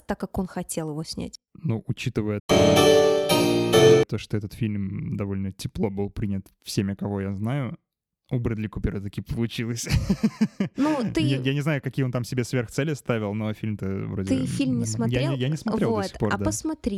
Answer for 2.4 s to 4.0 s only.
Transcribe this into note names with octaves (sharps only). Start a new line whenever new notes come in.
F#2 A2 D3 G#3
D4 F#4 G4 A4
A#1 D#4 C5 G5
F2 A2 C3 A4 F#5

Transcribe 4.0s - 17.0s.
то, что этот фильм довольно тепло был принят всеми, кого я знаю, у Брэдли Купера таки получилось. Ну, ты- Я, я не знаю, какие он там себе сверхцели ставил, но фильм-то вроде... Ты фильм не смотрел? Я, я не смотрел вот. до сих пор, а да. посмотри,